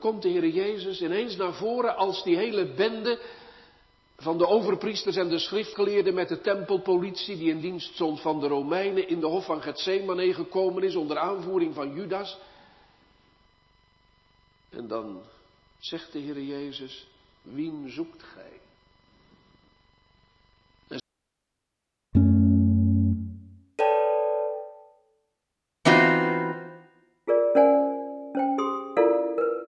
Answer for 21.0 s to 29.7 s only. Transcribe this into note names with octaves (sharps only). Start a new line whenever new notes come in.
F#2 A3 C#4
A4 B4 C#5 D5 G5 A5
E3 B3 C4 D#4 F4 F#4
F4 G#4 A#4 D5
C#4 A#4 C5 D5 F#5 G#5
C#4 C5 G5
G4 G#4 C6 D#6
E4 F4 A4 A#4 D5 F5
A#4 B4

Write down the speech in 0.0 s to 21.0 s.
komt de Heer Jezus ineens naar voren als die hele bende van de overpriesters en de schriftgeleerden met de tempelpolitie die in dienst stond van de Romeinen in de hof van Gethsemane gekomen is onder aanvoering van Judas. En dan zegt de Heer Jezus, wien zoekt gij? En